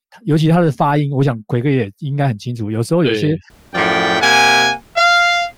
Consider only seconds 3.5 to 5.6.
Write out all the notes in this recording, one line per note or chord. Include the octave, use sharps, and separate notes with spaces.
F#2 A2 F3 D5 G5
C3 A#3 F#5 G#5
F5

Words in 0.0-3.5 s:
尤其他的发音，我想奎哥也应该很清楚，有时候有些